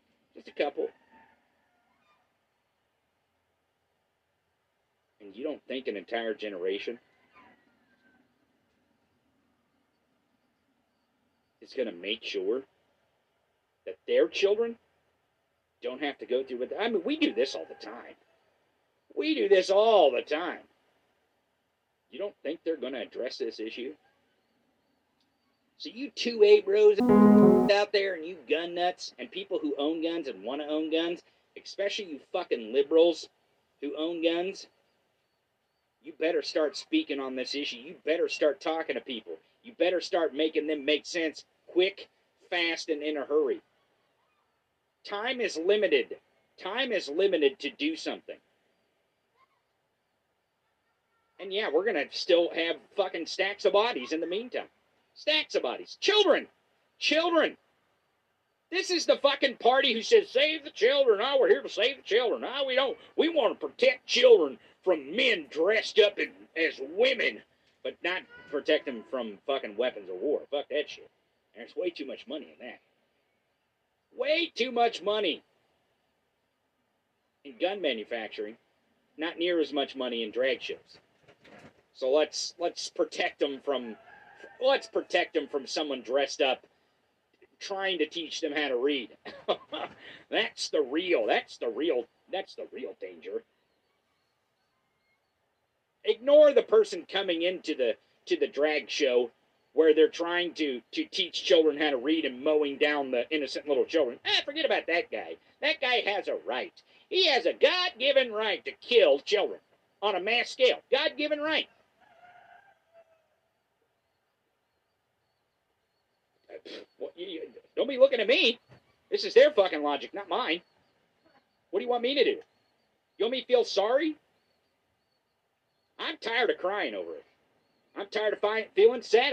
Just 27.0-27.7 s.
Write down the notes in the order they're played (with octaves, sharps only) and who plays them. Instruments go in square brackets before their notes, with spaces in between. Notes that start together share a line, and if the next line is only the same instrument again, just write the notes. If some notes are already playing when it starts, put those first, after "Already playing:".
Already playing: [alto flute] B3
[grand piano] G#3
G#3
F#3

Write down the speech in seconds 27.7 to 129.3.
out there and you gun nuts and people who own guns and want to own guns, especially you fucking liberals who own guns, You better start speaking on this issue. You better start talking to people. You better start making them make sense quick, fast, and in a hurry. Time is limited. Time is limited to do something. And yeah, we're to still have fucking stacks of bodies in the meantime. Stacks of bodies. Children! Children! This is the fucking party who says, save the children. Oh, we're here to save the children. No, we don't. We want to protect children from men dressed up in, as women, but not protect them from fucking weapons of war. Fuck that shit. There's way too much money in that. Way too much money in gun manufacturing. Not near as much money in drag shows. So let's let's protect them from let's protect them from someone dressed up trying to teach them how to read. that's the real that's the real that's the real danger. Ignore the person coming into the to the drag show where they're trying to to teach children how to read and mowing down the innocent little children. Ah, forget about that guy. That guy has a right. He has a God-given right to kill children on a mass scale. God-given right. Don't be looking at me. This is their fucking logic, not mine. What do you want me to do? You want me to feel sorry? I'm tired of crying over it. I'm tired of find, feeling sad